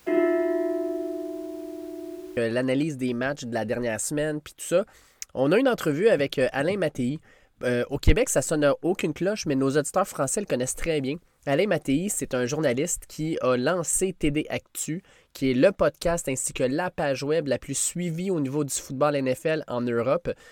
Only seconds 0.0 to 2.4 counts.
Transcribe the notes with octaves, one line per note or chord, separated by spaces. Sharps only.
D#4 F4 F#4 E5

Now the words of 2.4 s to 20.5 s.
euh, l'analyse des matchs de la dernière semaine puis tout ça, on a une entrevue avec euh, Alain Mattei. Au Québec, ça sonne à aucune cloche, mais nos auditeurs français le connaissent très bien. Alain Mattei, c'est un journaliste qui a lancé TD Actu, qui est le podcast ainsi que la page web la plus suivie au niveau du football NFL en Europe.